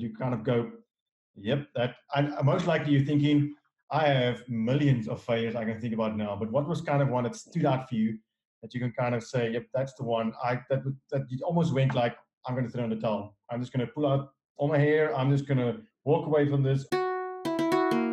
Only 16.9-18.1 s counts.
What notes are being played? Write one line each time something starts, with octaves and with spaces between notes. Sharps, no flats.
F#4
E4
E4
F#4
A#3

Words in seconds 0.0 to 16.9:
you kind of go, yep, that, and most likely you're thinking, I have millions of failures I can think about now, but what was kind of one that stood out for you that you can kind of say, yep, that's the one I, that, that you almost went like, I'm going to throw in the towel. I'm just going to pull out all my hair. I'm just going to walk away from this.